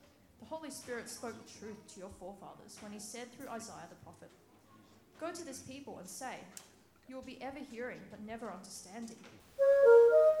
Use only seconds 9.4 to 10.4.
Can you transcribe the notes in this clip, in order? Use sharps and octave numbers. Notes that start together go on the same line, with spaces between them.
C#5
A#4
D#5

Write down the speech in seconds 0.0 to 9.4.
The Holy Spirit spoke truth to your forefathers when he said through Isaiah the prophet, Go to this people and say, You will be ever hearing, but never understanding.